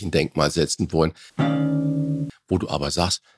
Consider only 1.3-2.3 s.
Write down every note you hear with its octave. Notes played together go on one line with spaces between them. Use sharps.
D2 D#3 C#4 D5 F5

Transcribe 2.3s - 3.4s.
wo du aber sagst,